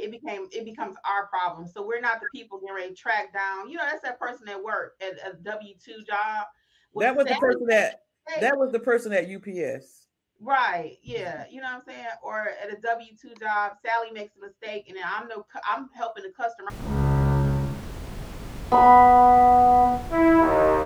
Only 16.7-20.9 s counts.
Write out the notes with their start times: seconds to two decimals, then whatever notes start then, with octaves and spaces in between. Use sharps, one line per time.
16.82 C#2
18.72 B3 B5
20.10 E4
20.39 D#2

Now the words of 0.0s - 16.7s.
It became it becomes our problem. So we're not the people getting ready to track down. You know, that's that person at work at a W two job. That was the person that that was the person at UPS. Right. Yeah. You know what I'm saying? Or at a W two job, Sally makes a mistake, and then I'm no, I'm helping the customer.